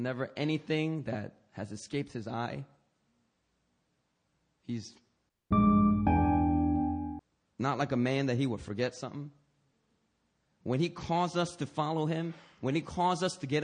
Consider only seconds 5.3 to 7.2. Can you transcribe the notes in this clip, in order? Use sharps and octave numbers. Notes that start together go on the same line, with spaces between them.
A#1 G2 G#3 D6
E2 D4 G5 G#5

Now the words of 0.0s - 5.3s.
never anything that has escaped his eye. He's